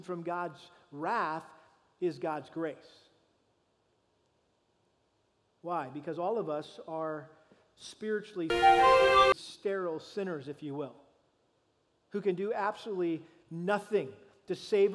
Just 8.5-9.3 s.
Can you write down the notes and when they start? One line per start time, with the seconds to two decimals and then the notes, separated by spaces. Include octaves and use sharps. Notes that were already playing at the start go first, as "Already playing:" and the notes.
Already playing: F4 A#4
8.62 G5
8.83 G4 C5 C6
9.15 D6